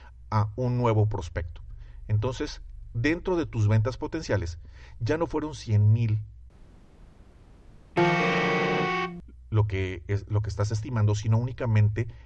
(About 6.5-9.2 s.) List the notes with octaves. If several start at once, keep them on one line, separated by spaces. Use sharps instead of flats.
D#3 F3 F#4 G4
D3 F#3 A#4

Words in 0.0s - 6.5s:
a un nuevo prospecto. Entonces, dentro de tus ventas potenciales, ya no fueron 100 mil